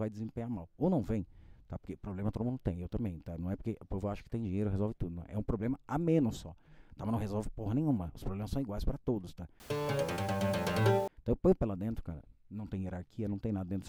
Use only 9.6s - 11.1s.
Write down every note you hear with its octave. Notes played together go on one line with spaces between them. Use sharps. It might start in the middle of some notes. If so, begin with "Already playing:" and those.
D3
C#3
E2
F2
G2
G2
G2
F2
F2
A2
G3